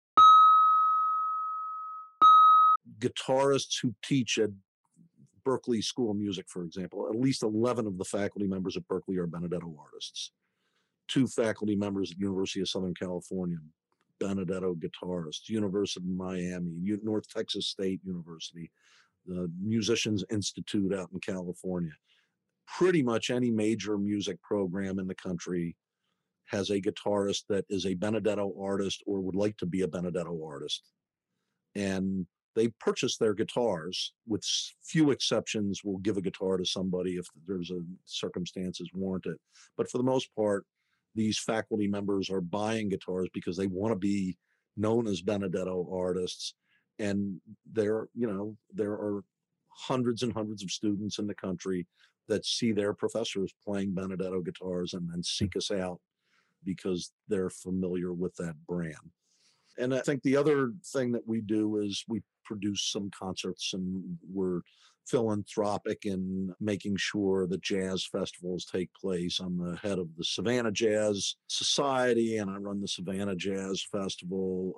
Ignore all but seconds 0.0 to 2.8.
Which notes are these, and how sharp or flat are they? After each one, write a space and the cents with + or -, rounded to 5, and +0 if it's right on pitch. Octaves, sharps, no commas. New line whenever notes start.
D#6 +45
D#6 +35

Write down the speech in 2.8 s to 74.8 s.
guitarists who teach at Berklee School of Music, for example, at least 11 of the faculty members at Berklee are Benedetto artists. Two faculty members at University of Southern California, Benedetto guitarists, University of Miami, North Texas State University, the Musicians Institute out in California. Pretty much any major music program in the country has a guitarist that is a Benedetto artist or would like to be a Benedetto artist. And they purchase their guitars with few exceptions will give a guitar to somebody if there's a circumstances warrant it but for the most part these faculty members are buying guitars because they want to be known as benedetto artists. And there you know there are hundreds and hundreds of students in the country that see their professors playing benedetto guitars and then hmm. seek us out because they're familiar with that brand. And I think the other thing that we do is we produce some concerts and we're philanthropic in making sure that jazz festivals take place. I'm the head of the Savannah Jazz Society and I run the Savannah Jazz Festival.